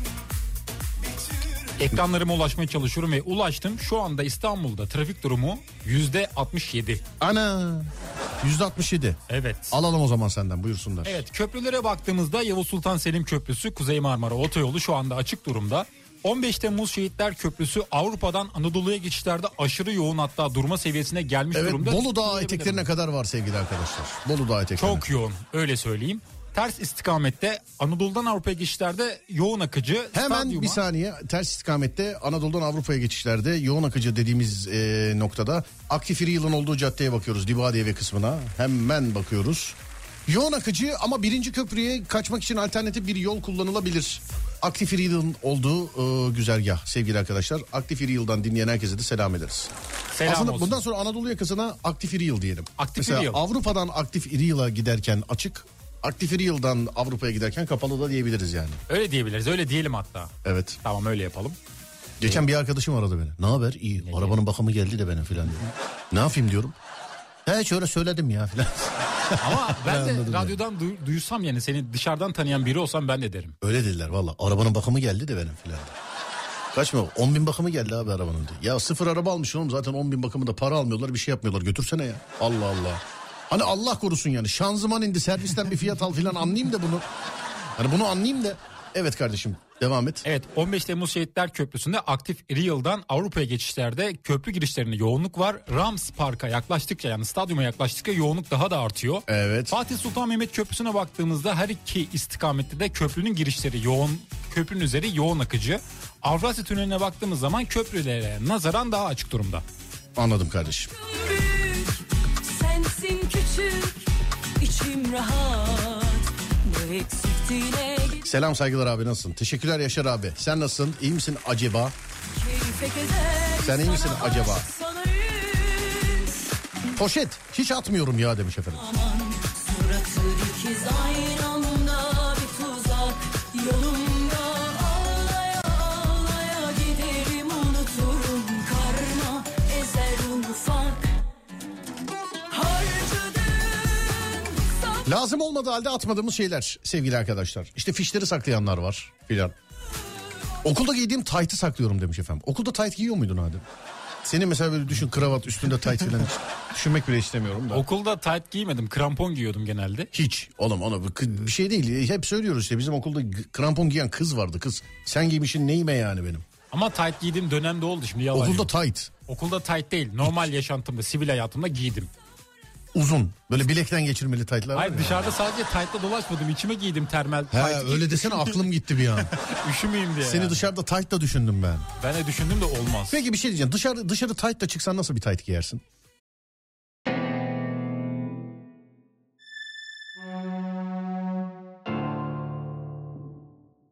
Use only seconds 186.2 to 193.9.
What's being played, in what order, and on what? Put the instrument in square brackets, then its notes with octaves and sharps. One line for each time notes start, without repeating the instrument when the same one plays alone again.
[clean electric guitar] B2 E3 G#3 A3 B3 C4
[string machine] A6
F#3
[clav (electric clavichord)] D2 A2 F4 A4 C5 F5